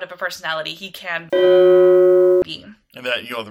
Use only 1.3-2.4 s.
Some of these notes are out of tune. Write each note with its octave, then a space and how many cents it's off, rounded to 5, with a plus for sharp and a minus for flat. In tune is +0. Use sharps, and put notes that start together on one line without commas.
F#4 -35 C#5 -10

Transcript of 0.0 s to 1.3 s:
of a personality he can